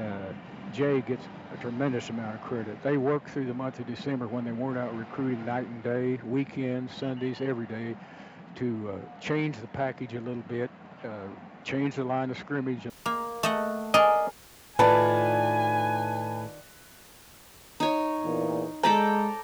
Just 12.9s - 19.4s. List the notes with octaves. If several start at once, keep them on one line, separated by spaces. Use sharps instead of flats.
A#3
A3 D#5 F#5
G#4 A#4 D5 D#5
A2 D#3 F4 B4 D5 G#5 A5
D#4 C#5
E2 A#2
G#3 A4 D5 G5 A#5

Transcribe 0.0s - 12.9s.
uh, Jay gets a tremendous amount of credit. They worked through the month of December when they weren't out recruiting night and day, weekends, Sundays, every day, to uh, change the package a little bit, uh, change the line of scrimmage a